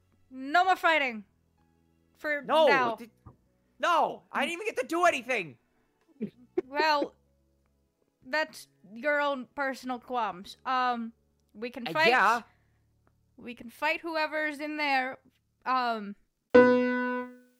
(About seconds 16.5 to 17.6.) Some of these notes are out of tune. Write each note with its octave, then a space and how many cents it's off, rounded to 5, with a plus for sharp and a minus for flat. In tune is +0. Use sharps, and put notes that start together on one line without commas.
B3 +10